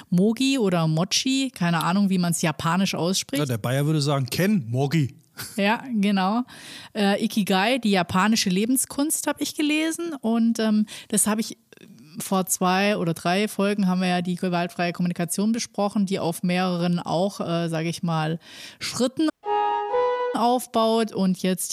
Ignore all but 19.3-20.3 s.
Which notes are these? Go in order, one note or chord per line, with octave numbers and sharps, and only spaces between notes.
G#4 A#5
B4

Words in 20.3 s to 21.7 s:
aufbaut. Und jetzt